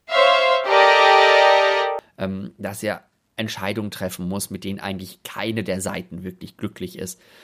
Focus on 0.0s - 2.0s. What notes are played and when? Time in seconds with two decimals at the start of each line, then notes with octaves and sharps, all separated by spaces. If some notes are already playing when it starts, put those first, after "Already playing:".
0.10 C5 C#5 E5 F5
0.65 G4 A4 A#4 D5 D#5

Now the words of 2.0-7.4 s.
ähm, dass er Entscheidungen treffen muss, mit denen eigentlich keine der Seiten wirklich glücklich ist,